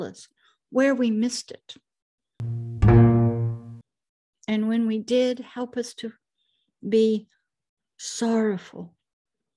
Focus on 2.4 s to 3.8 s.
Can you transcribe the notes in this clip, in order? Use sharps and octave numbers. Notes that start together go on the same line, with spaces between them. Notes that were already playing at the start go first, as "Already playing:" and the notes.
Already playing: A#2
G#2
A#2